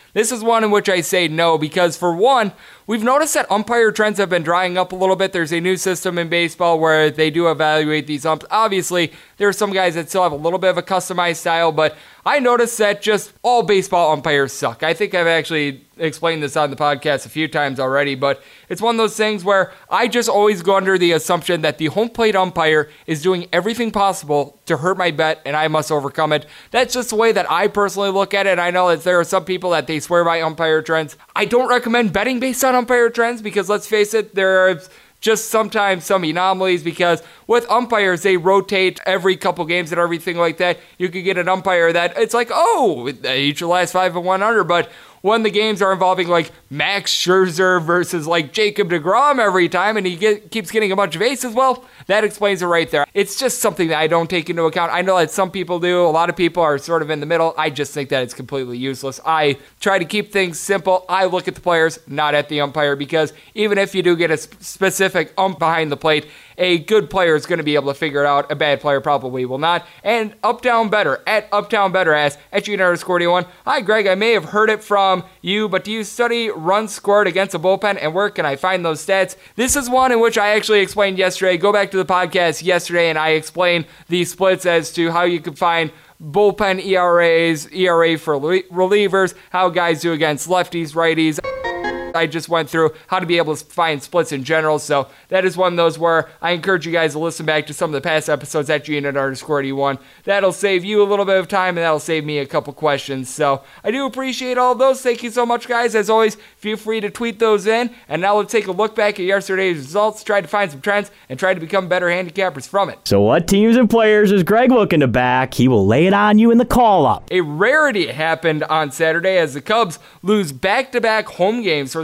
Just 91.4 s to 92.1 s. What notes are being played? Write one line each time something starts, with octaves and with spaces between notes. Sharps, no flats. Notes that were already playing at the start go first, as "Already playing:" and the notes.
C5 C#5
F4 A#4
C4 G#4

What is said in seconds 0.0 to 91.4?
This is one in which I say no because for one, we've noticed that umpire trends have been drying up a little bit. There's a new system in baseball where they do evaluate these umps. Obviously, there are some guys that still have a little bit of a customized style, but I noticed that just all baseball umpires suck. I think I've actually explained this on the podcast a few times already, but it's one of those things where I just always go under the assumption that the home plate umpire is doing everything possible to hurt my bet and I must overcome it. That's just the way that I personally look at it. I know that there are some people that they swear by umpire trends. I don't recommend betting based on umpire trends because let's face it, there are just sometimes some anomalies because with umpires they rotate every couple games and everything like that. You could get an umpire that it's like, oh, each of the last five and one under, but when the games are involving like Max Scherzer versus like Jacob DeGrom every time and he get, keeps getting a bunch of aces, well, that explains it right there. It's just something that I don't take into account. I know that some people do, a lot of people are sort of in the middle. I just think that it's completely useless. I try to keep things simple. I look at the players, not at the umpire, because even if you do get a specific ump behind the plate, a good player is going to be able to figure it out. A bad player probably will not. And Uptown better at Uptown better as at you underscore one. Hi Greg, I may have heard it from you, but do you study runs scored against a bullpen and where can I find those stats? This is one in which I actually explained yesterday. Go back to the podcast yesterday and I explain the splits as to how you can find bullpen ERAs, ERA for relievers, how guys do against lefties, righties.